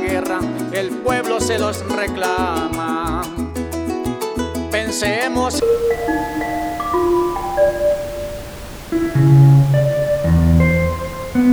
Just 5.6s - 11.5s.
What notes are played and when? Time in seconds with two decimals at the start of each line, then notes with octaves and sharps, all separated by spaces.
5.62 A#4
5.91 F5
6.08 D#4
6.41 F5
6.80 D6
6.94 F4
7.36 G5
7.57 D5
8.92 E4
9.15 C#3
9.74 D5
10.24 E2
10.60 C5
11.35 B3